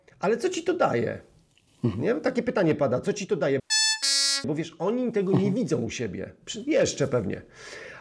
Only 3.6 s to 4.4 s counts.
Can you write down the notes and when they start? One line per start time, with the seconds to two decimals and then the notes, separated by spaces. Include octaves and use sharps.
3.71 A5
4.03 C#4